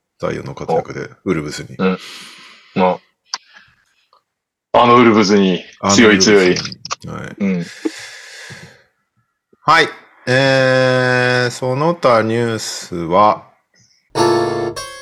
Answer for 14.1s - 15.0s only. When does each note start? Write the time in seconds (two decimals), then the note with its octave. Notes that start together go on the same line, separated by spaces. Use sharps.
14.15 C#2 A2 A#3 C#4 F4 A4
14.77 C5 C#5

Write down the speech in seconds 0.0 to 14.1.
ザイオンの活躍で、ウルブスに。まあ、あのウルブズに強い強い。はい。うん。はい。えー、その他ニュースは、